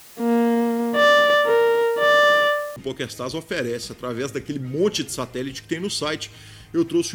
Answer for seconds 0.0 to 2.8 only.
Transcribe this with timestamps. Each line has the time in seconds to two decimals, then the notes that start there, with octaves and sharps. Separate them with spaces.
0.20 A#3
0.96 D5
1.46 A#4
1.99 D5